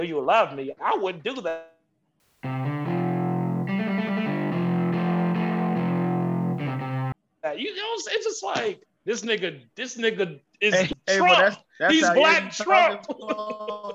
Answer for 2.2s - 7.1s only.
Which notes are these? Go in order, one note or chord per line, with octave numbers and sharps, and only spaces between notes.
C3
D3
C3 F3
G3
A3
G3
A3
G3
A3
D3 G3
C3 F3
F3 A3
F3 A3
C3 F3
D3
C3
C3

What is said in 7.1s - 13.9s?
You know, it's just like this nigga. This nigga is hey, Trump. Hey, that's, that's He's black Trump.